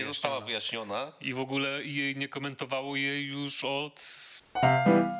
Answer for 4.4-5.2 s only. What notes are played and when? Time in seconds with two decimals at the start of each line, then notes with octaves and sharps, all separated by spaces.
4.55 F#5
4.62 C3 F5
4.85 E3 G3 B3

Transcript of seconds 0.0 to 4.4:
została wyjaśniona. wyjaśniona. I w ogóle jej nie komentowało jej już od